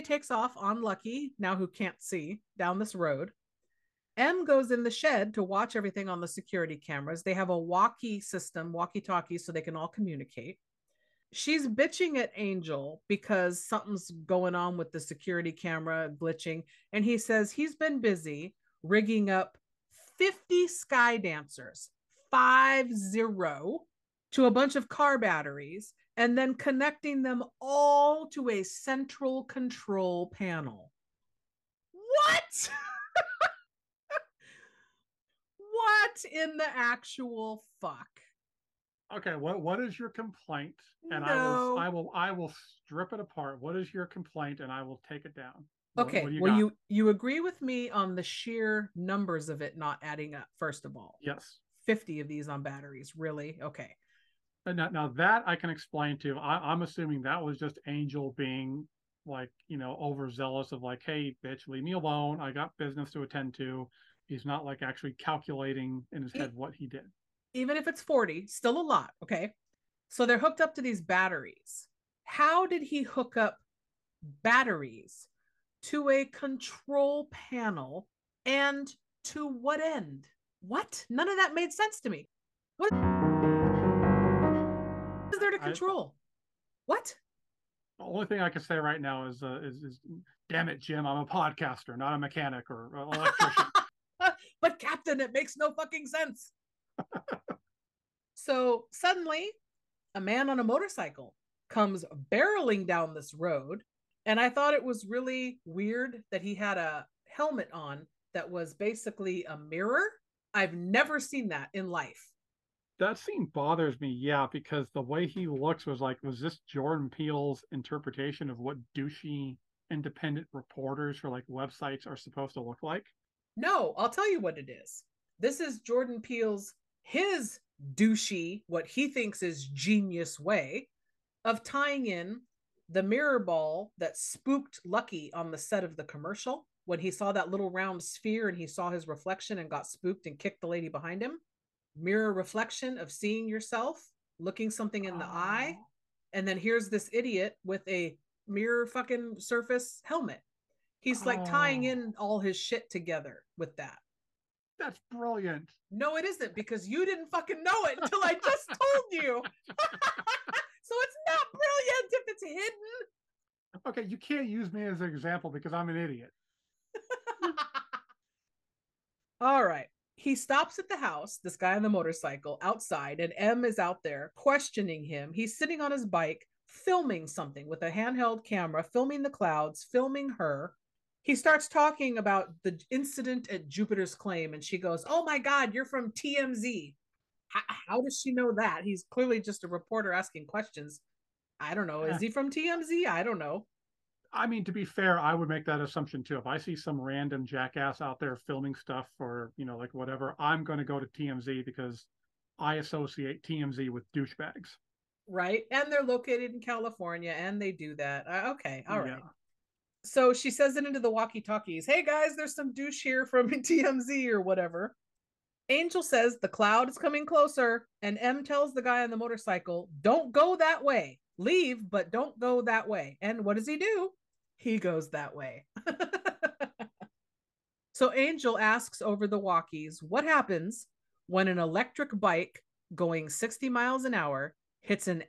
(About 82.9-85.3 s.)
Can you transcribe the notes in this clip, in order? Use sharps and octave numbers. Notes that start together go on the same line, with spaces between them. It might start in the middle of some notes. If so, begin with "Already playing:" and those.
Already playing: F#2 B3
F#2
D#3
D#3
G1
F#3
G1
F#3
D#4